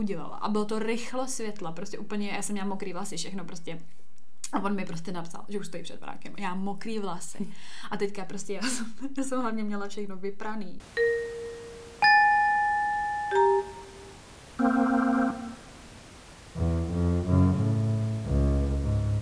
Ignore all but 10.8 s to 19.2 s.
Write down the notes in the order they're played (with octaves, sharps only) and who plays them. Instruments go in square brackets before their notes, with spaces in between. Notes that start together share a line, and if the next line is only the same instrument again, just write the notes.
[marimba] A#4
[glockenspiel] G#5 A6
[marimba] G4 A#5
[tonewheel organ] A#3 C4
[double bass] E2
F2
F#2 C#3
A2
C#2
G#2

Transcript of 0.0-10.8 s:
dělala. A bylo to rychlo světla, prostě úplně, já jsem měla mokrý vlasy, všechno prostě a on mi prostě napsal, že už stojí před barákem. Já mokrý vlasy. A teďka prostě já jsem, já jsem hlavně měla všechno vypraný.